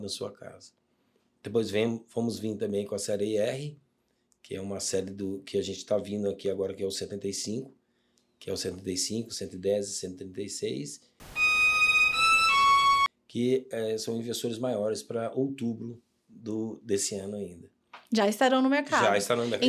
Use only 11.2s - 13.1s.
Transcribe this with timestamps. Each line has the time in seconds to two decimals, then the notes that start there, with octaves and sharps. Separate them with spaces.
11.38 D#6
12.14 E6
12.51 C#6